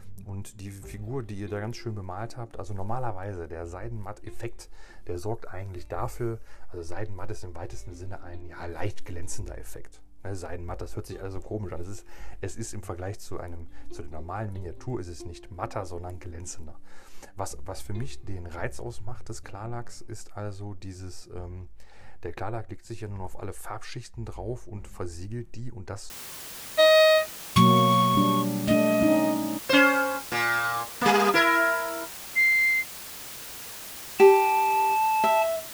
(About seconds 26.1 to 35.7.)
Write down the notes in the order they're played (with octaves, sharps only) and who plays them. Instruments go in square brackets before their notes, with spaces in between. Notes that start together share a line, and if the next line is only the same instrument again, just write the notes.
[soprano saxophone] D#5
[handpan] B2 F#3 A#3 [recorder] C#6
[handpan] G3 D4
[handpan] A3 D4 [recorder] D#5
[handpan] C#4 D#4
[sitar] C#4 C5
A#2
G3 A#3
E4 A#4
[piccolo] C7
[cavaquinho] G4 [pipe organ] A5
[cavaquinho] E5